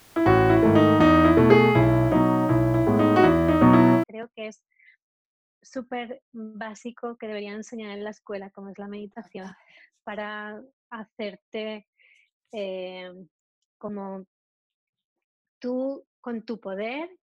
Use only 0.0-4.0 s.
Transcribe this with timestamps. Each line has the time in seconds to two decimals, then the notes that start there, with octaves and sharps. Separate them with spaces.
0.16 E4
0.26 A1 F#4
0.50 E4
0.63 G#2 D#3 A3
0.75 D#4
0.99 E2 D#4
1.25 E4
1.37 B2 A3
1.50 G#4
1.75 B1 E4
2.11 B2 F#3 D#4
2.49 B1 E4
2.74 E4
2.87 A2 G#3 B3
2.99 D#4
3.16 F#4
3.23 E2 E4
3.48 D#4
3.61 B2 F#3 B3
3.73 E4